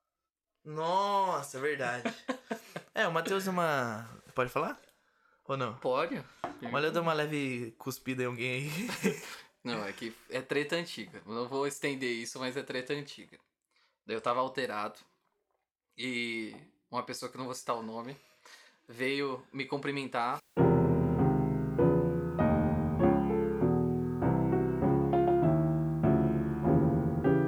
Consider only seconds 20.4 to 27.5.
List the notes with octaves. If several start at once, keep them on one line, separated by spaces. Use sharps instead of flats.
E1 E2 C3 F3 A#4
C#2 C3 D#3
E2 C#3 F3 B4
F1 D#2 D#3 D#5
C#2 C#3 F3 C#5
A4
E2 B2
C2 C3 E3
F#4
C#2 C#3 F3
F4
F4
D#2 D#3 E4
D2 C#3 F3 E4
F1 D#2 C#3 E3 F4
C#3 E3 G4